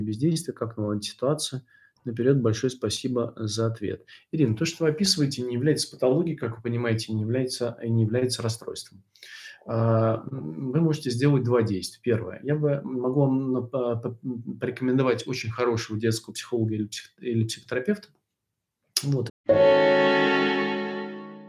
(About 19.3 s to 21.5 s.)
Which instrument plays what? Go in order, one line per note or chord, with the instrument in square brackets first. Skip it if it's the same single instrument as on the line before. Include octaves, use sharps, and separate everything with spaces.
[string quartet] D#3 G#3 C#4 F#4 A4 [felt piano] C#5